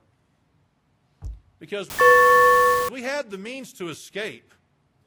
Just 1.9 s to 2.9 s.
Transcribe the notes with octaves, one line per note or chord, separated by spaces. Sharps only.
B4 C#6 A6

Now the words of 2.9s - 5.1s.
we had the means to escape.